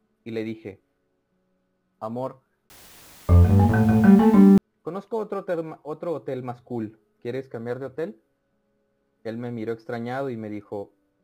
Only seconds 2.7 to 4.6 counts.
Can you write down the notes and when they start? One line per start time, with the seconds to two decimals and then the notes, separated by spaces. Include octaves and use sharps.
3.29 F2 F3
3.44 A3
3.49 G2
3.59 A#3
3.69 A2 A3
3.89 A2 A3
4.04 G3 A3
4.19 A3 A#3
4.34 G3 D4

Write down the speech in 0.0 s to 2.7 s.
y le dije, amor,